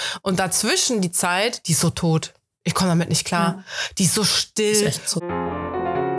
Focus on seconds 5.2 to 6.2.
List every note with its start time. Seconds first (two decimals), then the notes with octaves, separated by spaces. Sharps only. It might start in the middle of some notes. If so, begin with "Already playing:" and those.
Already playing: F3
5.29 F2 G#4
5.46 F1
5.51 D4
5.62 F1
5.74 F3 F#4
5.85 F4
5.95 C#3 F#4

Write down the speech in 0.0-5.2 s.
Und dazwischen die Zeit, die ist so tot. Ich komme damit nicht klar. Die ist so still Ist so.